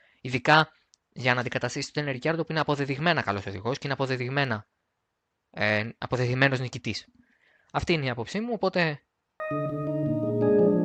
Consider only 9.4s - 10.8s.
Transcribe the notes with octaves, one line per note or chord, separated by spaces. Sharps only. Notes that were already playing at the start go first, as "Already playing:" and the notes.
Already playing: D#5
D3
D3
D#4
A#2
G#3
D4 G#4
F3